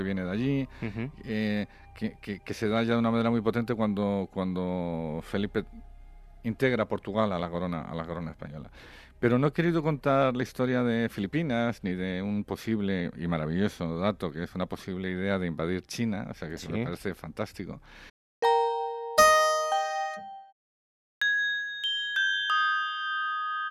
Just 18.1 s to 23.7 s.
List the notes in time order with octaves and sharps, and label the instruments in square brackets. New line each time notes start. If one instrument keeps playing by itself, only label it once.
[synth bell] A#4 G5 A#5
[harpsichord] D#5
[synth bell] G5
[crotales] G#6
G7
G6
D#6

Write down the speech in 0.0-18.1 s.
viene de allí, eh, que, que, se da ya de una manera muy potente cuando, cuando Felipe integra Portugal a la corona, a la corona española. Pero no he querido contar la historia de Filipinas ni de un posible y maravilloso dato que es una posible idea de invadir China, o sea que eso me parece fantástico,